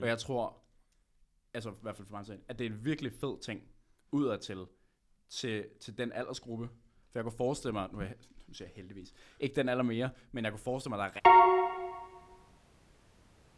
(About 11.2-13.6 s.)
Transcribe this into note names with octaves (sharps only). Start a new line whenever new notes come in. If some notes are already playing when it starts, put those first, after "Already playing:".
F#4 F5 A#5 C#6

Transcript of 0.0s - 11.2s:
og jeg tror, altså i hvert fald for mig selv, at det er en virkelig fed ting udadtil til, til den aldersgruppe. For jeg kunne forestille mig, nu, er jeg, nu siger jeg heldigvis, ikke den alder mere, men jeg kunne forestille mig, at der